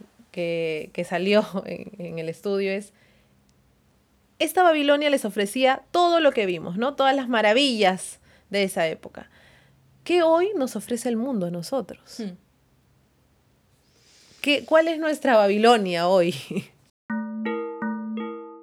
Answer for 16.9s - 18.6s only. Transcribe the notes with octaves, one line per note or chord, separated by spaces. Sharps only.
A3
E4 A#4
A3
E4 A#4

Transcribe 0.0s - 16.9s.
que, salió en, el estudio es, esta Babilonia les ofrecía todo lo que vimos, ¿no? Todas las maravillas de esa época. ¿Qué hoy nos ofrece el mundo a nosotros? Hmm. ¿Qué, ¿Cuál es nuestra Babilonia hoy?